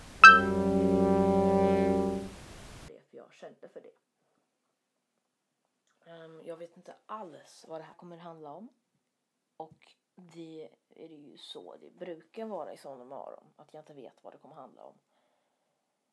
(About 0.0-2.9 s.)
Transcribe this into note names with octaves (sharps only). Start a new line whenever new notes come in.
F#2 G3 E6 G6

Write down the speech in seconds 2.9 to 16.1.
det för jag kände för det. Ehm, jag vet inte alls vad det här kommer handla om och det är det ju så det brukar vara i Sonen med Aron att jag inte vet vad det kommer handla om.